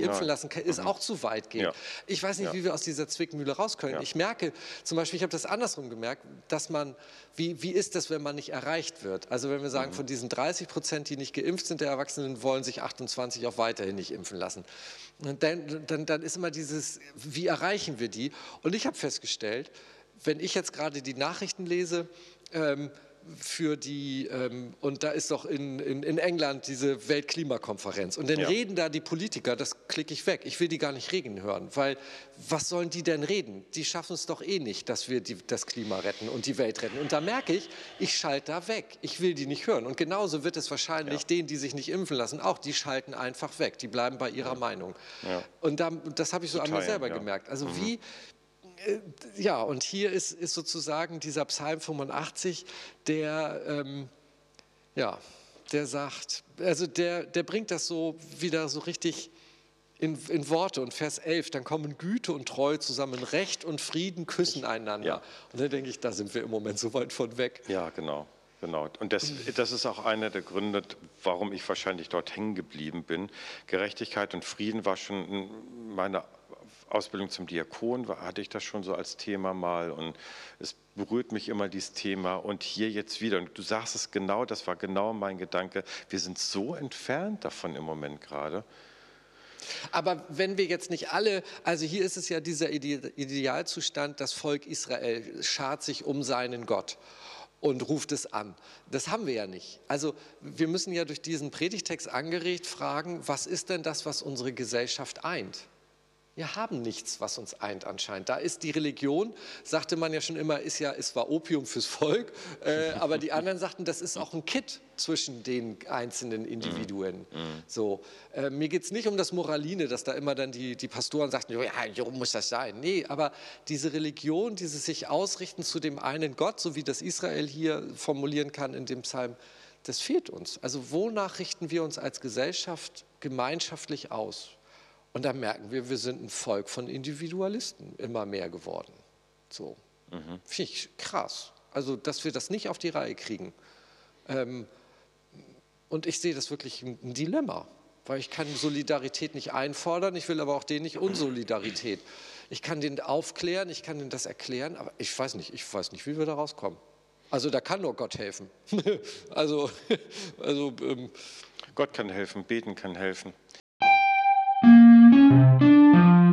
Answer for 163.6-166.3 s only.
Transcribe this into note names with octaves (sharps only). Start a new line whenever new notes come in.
G5
A#3
C#4
C3
D4
F3